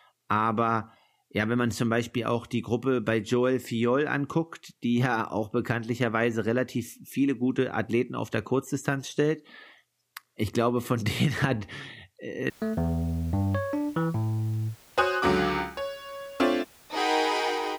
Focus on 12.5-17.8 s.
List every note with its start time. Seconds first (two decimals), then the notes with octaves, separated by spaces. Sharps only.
12.62 A3
12.77 E2
13.33 G2
13.55 C#5
13.73 D4
13.96 E3
14.14 A2
14.98 F#4 C5 C#5 G#5 D#6 F#6
15.22 C#2 D3 F#3 F#4 D6
15.77 C#5
16.40 A3 C4 D4 F4 C#5 E5
16.93 D#4 F#4 G#4 A#4 G5 B5